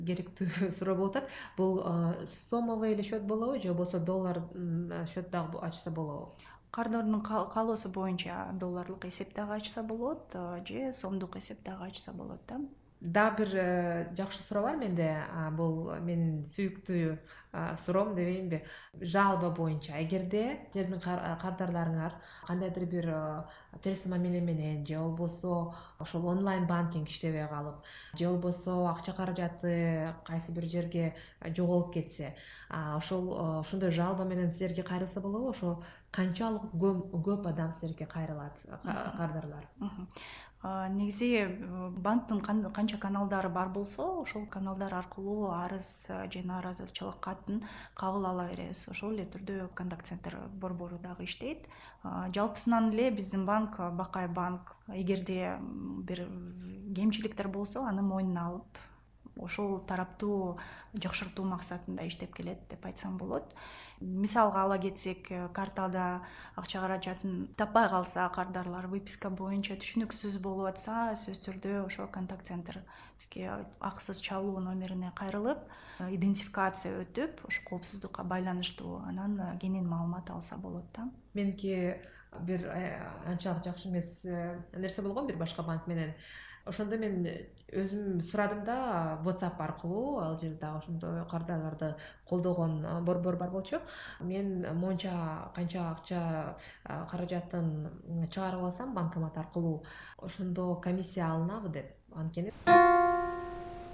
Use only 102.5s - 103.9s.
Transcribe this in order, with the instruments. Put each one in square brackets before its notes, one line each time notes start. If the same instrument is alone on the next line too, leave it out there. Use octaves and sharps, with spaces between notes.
[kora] F4 F#4